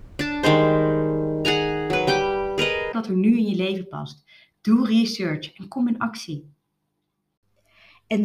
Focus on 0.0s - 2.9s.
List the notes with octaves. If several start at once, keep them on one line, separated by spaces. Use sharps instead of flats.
D4 A5
D#3 G3 G#3 C5
G#4 F#5 G#5 A#5
F#3 B4
G3 G4 G5 D6
G#4 A#4 B4 D#5